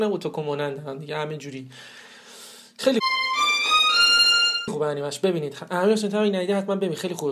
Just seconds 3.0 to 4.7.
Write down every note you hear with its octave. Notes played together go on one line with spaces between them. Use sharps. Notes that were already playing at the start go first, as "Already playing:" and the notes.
Already playing: C6
D6
D#6
F6